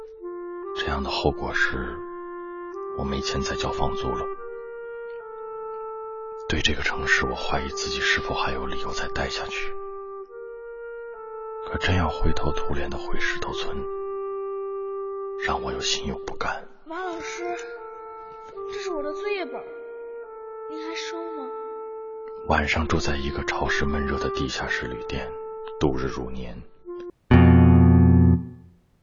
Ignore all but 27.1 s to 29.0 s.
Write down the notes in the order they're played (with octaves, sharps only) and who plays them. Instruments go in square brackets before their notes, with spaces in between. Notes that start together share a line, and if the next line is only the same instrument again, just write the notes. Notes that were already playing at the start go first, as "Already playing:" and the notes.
[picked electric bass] F2 B2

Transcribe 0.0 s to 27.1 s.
这样的后果是，我没钱再交房租了。对这个城市，我怀疑自己是否还有理由再待下去。可真要灰头土脸的回石头村，让我又心有不甘。马老师，这是我的作业本，您还收吗？晚上住在一个潮湿闷热的地下室旅店，度日如年；